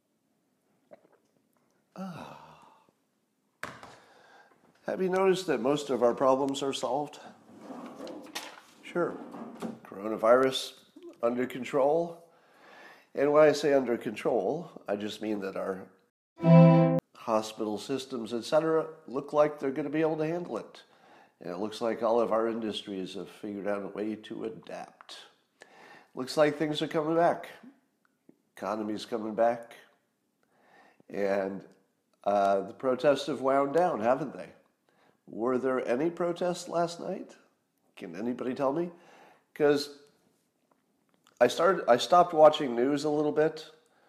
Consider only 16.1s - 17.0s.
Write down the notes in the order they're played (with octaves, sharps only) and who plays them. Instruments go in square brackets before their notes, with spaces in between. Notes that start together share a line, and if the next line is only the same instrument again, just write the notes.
[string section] E3 C4 E4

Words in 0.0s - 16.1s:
Ah. Have you noticed that most of our problems are solved? Sure. Coronavirus under control. And when I say under control, I just mean that our